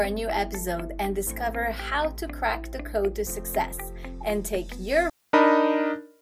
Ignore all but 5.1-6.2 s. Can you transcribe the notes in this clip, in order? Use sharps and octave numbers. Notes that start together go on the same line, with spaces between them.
D4 D#4 A#4 D#5 B5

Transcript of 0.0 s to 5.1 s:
a new episode and discover how to crack the code to success and take your